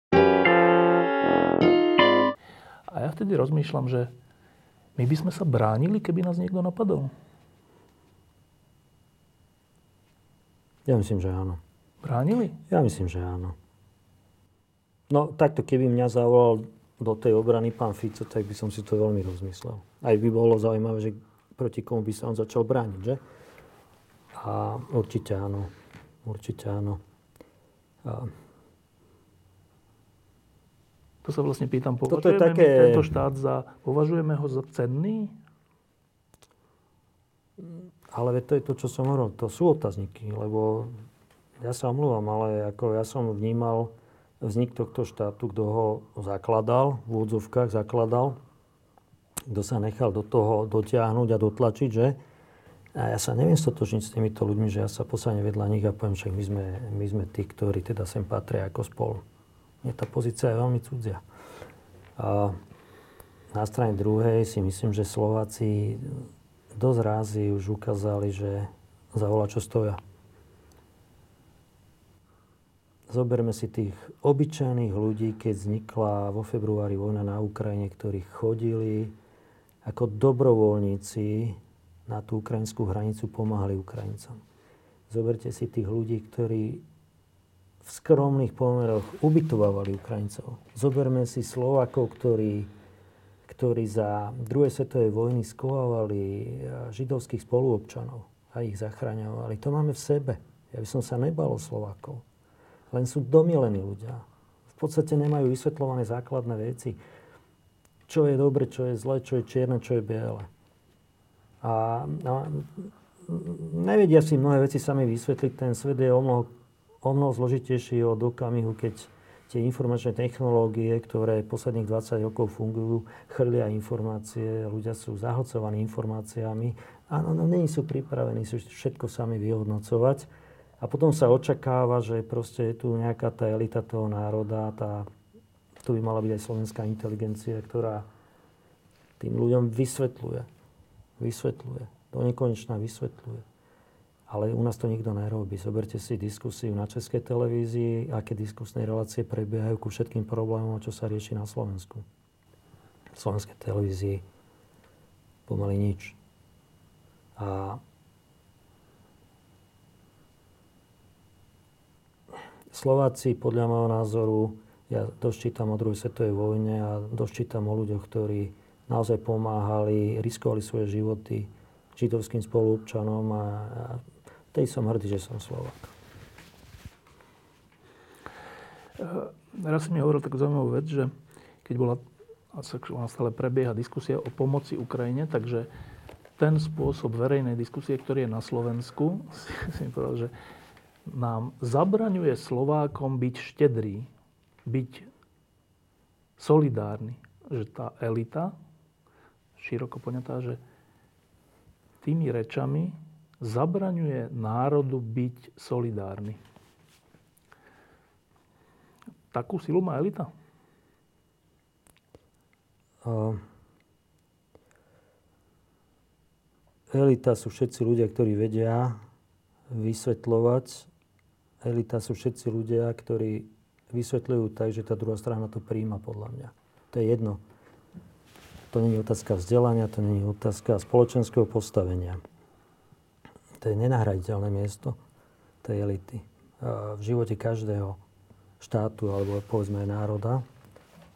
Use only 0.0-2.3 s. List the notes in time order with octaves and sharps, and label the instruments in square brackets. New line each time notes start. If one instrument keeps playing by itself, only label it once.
[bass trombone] F#2 [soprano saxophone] C#4 [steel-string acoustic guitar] G4 B4
[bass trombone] F3 [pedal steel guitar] A4 F5
[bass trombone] F1
[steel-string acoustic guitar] D#4 F4
[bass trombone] G#2 [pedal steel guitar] C4 B5 C6 [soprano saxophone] D5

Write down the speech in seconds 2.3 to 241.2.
A ja vtedy rozmýšľam, že my by sme sa bránili, keby nás niekto napadol. Ja myslím, že áno. Bránili? Ja myslím, že áno. No takto, keby mňa zavolal do tej obrany pán Fico, tak by som si to veľmi rozmyslel. Aj by bolo zaujímavé, že proti komu by sa on začal brániť, že? A určite áno. Určite áno. A... To sa vlastne pýtam, považujeme také... my tento štát za, považujeme ho za cenný? Ale to je to, čo som hovoril, to sú otázniky, lebo ja sa omlúvam, ale ako ja som vnímal vznik tohto štátu, kto ho zakladal, v úvodzovkách zakladal, kto sa nechal do toho dotiahnuť a dotlačiť, že? A ja sa neviem stotožniť s týmito ľuďmi, že ja sa posadne vedľa nich a poviem, však my sme, my sme tí, ktorí teda sem patria ako spolu. Mne tá pozícia je veľmi cudzia. A na strane druhej si myslím, že Slováci dosť rázy už ukázali, že za čo stoja. Zoberme si tých obyčajných ľudí, keď vznikla vo februári vojna na Ukrajine, ktorí chodili ako dobrovoľníci na tú ukrajinskú hranicu pomáhali Ukrajincom. Zoberte si tých ľudí, ktorí v skromných pomeroch ubytovávali Ukrajincov. Zoberme si Slovákov, ktorí, ktorí za druhej svetovej vojny skovávali eh, židovských spoluobčanov a ich zachraňovali. To máme v sebe. Ja by som sa nebal o Slovákov. Len sú domilení ľudia. V podstate nemajú vysvetľované základné veci. Čo je dobre, čo je zle, čo je čierne, čo je biele. A, a nevedia si mnohé veci sami vysvetliť. Ten svet je o mnoho o mnoho zložitejší od okamihu, keď tie informačné technológie, ktoré posledných 20 rokov fungujú, chrlia informácie, ľudia sú zahlcovaní informáciami a no, no, nie sú pripravení si všetko sami vyhodnocovať. A potom sa očakáva, že proste je tu nejaká tá elita toho národa, tá, tu by mala byť aj slovenská inteligencia, ktorá tým ľuďom vysvetľuje. Vysvetľuje. Do nekonečná vysvetľuje. Ale u nás to nikto nerobí. Zoberte si diskusiu na Českej televízii, aké diskusné relácie prebiehajú ku všetkým problémom, čo sa rieši na Slovensku. V slovenskej televízii pomaly nič. A Slováci, podľa môjho názoru, ja dosť čítam o druhej svetovej vojne a dosť čítam o ľuďoch, ktorí naozaj pomáhali, riskovali svoje životy židovským spoluobčanom a, a tej som hrdý, že som Slovak. Eh, raz si mi hovoril takú zaujímavú vec, že keď bola, ona stále prebieha diskusia o pomoci Ukrajine, takže ten spôsob verejnej diskusie, ktorý je na Slovensku, si mi povedal, že nám zabraňuje Slovákom byť štedrý, byť solidárny. Že tá elita, široko poňatá, že tými rečami zabraňuje národu byť solidárny. Takú silu má elita? Uh, elita sú všetci ľudia, ktorí vedia vysvetľovať. Elita sú všetci ľudia, ktorí vysvetľujú tak, že tá druhá strana to príjma podľa mňa. To je jedno. To nie je otázka vzdelania, to nie je otázka spoločenského postavenia to je nenahraditeľné miesto tej elity v živote každého štátu alebo povedzme národa.